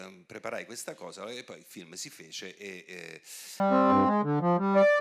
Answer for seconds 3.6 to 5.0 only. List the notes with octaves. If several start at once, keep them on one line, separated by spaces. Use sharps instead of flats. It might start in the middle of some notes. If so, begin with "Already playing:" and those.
Already playing: G3
C4
G2
G#3
D3
F3
G3
D5